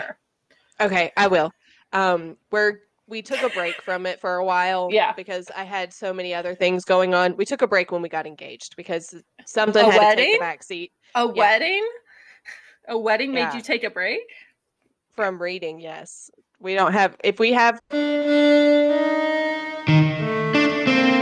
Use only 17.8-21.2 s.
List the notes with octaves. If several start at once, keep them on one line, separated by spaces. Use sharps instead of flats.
D4
D4
D#4
D#3
A3
D4
A#3 C4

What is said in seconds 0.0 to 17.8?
her. Okay, I will. Um, we're we took a break from it for a while, Yeah. because I had so many other things going on. We took a break when we got engaged because something A had to take wedding? the back seat A Yeah. wedding? A wedding made Yeah. you take a break? from reading. Yes, we don't have. If we have